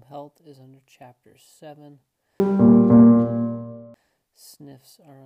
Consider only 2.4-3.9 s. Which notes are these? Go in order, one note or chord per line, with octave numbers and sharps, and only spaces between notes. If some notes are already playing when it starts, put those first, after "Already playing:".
Already playing: G3
A#2
A#2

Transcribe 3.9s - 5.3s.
SNFs are